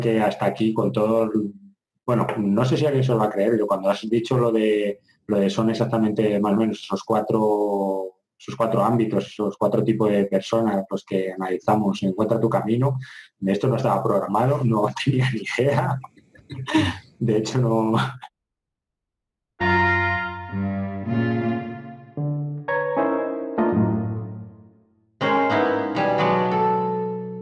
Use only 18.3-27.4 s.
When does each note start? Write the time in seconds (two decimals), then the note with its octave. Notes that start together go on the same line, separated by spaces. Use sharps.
19.61 F#2 F4 A#5
20.49 G2
21.04 A#2 C#3 A3 F4
22.17 D3
22.68 B4 C#5 A#5 G#6
22.97 C#4 D#4 E4 A#4 C5 D#5
23.58 A3 A#3 D4 F4 D#5 A#5
23.72 F#2 A2
25.21 G#3 C#4 A#4 C5
25.50 A#3 B3 D#4 E4
25.95 B2 G3 G#5
26.18 F#3 G#3 B3 D5 A5
26.51 A4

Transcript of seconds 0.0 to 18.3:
que hasta aquí con todo, bueno, no sé si alguien se lo va a creer, pero cuando has dicho lo de, lo de son exactamente más o menos esos cuatro esos cuatro ámbitos, esos cuatro tipos de personas los que analizamos, encuentra tu camino. De esto no estaba programado, no tenía ni idea. De hecho, no,